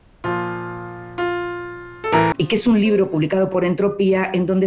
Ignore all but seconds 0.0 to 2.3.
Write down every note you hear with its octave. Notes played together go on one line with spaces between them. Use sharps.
A#2 F3 F4
F4
A4
A2 E3 A#4